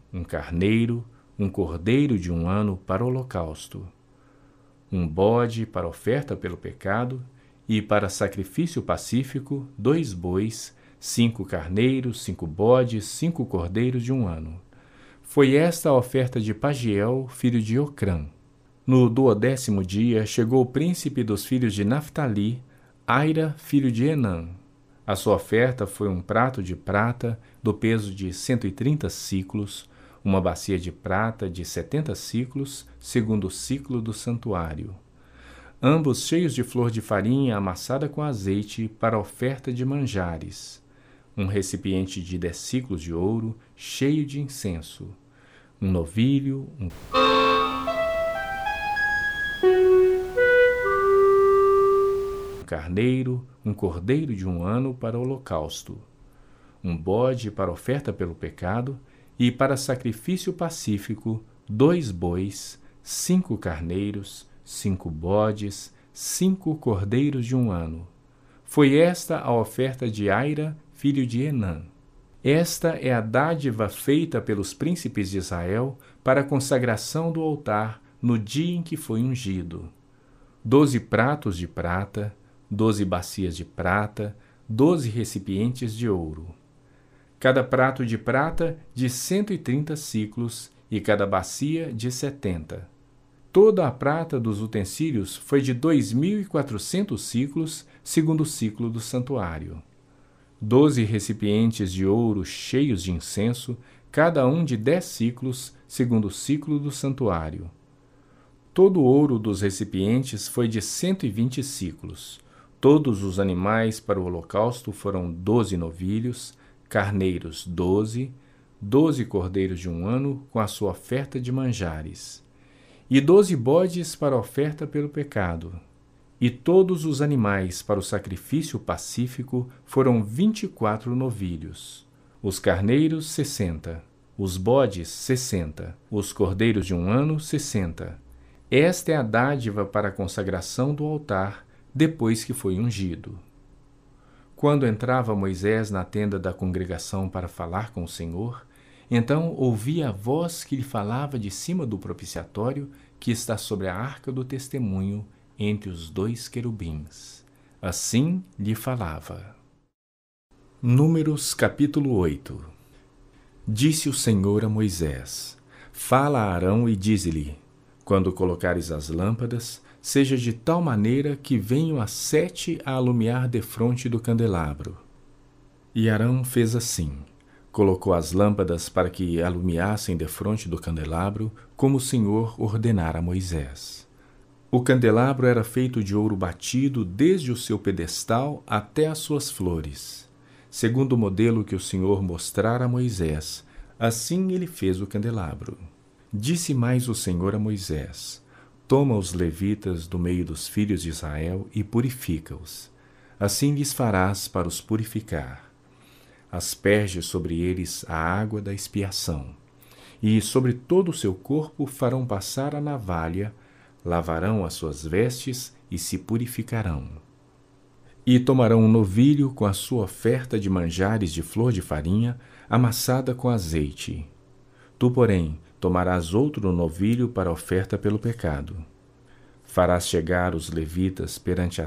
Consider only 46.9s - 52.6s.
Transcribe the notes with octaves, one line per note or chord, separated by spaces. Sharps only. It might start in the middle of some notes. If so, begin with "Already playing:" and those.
C4 A4 C#6 D#6
E5
G5
G#5
G#6
F#4
B4
G4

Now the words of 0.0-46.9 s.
um carneiro, um cordeiro de um ano para holocausto. Um bode para oferta pelo pecado e para sacrifício pacífico, dois bois, cinco carneiros, cinco bodes, cinco cordeiros de um ano. Foi esta a oferta de Pagiel, filho de Ocrã. No duodécimo dia chegou o príncipe dos filhos de Naphtali, Aira, filho de Enã. A sua oferta foi um prato de prata do peso de cento e trinta ciclos, uma bacia de prata de setenta ciclos, segundo o ciclo do santuário ambos cheios de flor de farinha amassada com azeite para oferta de manjares, um recipiente de dez ciclos de ouro cheio de incenso, um novilho, um